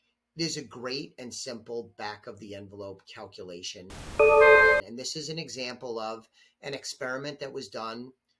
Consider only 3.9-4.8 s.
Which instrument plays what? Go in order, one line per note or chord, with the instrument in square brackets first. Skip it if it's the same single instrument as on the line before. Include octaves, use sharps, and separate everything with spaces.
[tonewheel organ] A4 D5 D#6
[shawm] C5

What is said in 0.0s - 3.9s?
It is a great and simple back of the envelope calculation.